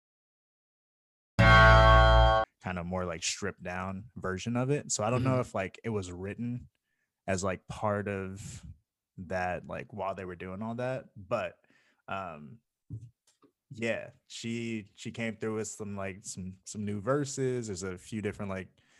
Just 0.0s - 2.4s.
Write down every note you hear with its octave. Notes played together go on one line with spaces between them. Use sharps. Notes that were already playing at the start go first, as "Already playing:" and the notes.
A#1 A2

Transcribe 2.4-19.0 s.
kind of more like stripped down version of it. So I don't know if like it was written as like part of that, like while they were doing all that, but um yeah, she she came through with some like some some new verses. There's a few different like